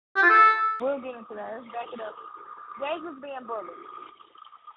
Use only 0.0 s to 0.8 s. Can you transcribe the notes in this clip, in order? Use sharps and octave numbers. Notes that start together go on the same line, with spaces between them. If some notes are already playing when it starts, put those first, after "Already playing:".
G4
F4
A4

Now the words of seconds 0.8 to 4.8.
we'll get into that. Let's back it up. Jay was being bullied.